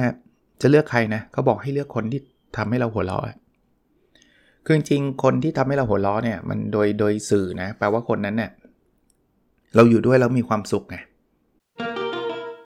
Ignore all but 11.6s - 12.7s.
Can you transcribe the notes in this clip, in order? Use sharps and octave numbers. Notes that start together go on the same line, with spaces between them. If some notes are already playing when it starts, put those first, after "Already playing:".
A#3 A#4
G4
F4
E4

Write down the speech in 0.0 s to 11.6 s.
5จะเลือกใครนะเขาบอกให้เลือกคนที่ ทำให้เราหัวเราะคือจริงคนที่ทำให้เราหัวเราะเนี่ยมันโดยโดยสื่อนะแปลว่าคนนั้นเนี่ยเราอยู่ด้วยแล้วมีความสุขไง